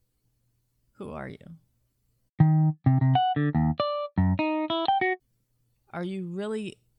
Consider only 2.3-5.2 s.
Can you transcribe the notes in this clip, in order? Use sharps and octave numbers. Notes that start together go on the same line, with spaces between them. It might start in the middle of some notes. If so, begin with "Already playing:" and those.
D#3
C3
C3
F#5
D3
D#2
D5
F#2
D#4
E4
G5
F#4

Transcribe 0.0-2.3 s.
who are you?